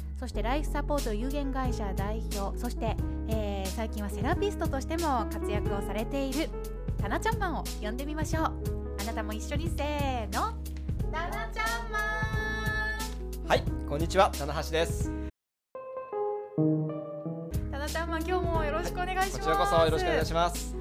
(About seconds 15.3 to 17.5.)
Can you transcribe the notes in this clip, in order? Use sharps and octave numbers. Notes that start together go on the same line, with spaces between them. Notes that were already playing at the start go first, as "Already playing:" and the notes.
C5
C5
G#4
D#3
D5
E3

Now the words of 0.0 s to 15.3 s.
そしてライフサポート有限会社代表そして、えー、最近はセラピストとしても活躍をされているたなちゃんマンを呼んでみましょう。あなたも一緒にせーの。こんにちは棚橋です。